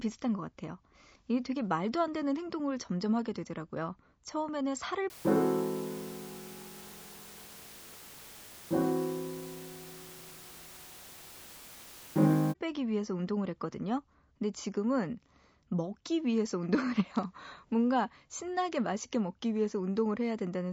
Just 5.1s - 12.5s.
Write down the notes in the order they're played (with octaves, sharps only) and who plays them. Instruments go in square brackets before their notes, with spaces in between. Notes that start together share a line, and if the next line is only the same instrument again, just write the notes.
[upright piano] E3 G#3 C4 F#4 A4
E3 C4 F#4
D#3 G#3 C4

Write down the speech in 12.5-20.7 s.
빼기 위해서 운동을 했거든요. 근데 지금은 먹기 위해서 운동을 해요. 뭔가 신나게 맛있게 먹기 위해서 운동을 해야 된다는